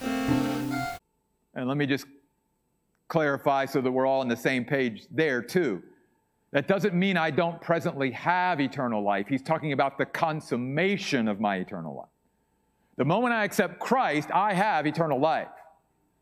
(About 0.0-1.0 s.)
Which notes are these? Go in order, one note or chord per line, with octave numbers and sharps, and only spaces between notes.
A3 A#3 C4
C3 D4
F5 F#5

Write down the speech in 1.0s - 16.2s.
And let me just clarify so that we're all on the same page there, too. That doesn't mean I don't presently have eternal life. He's talking about the consummation of my eternal life. The moment I accept Christ, I have eternal life.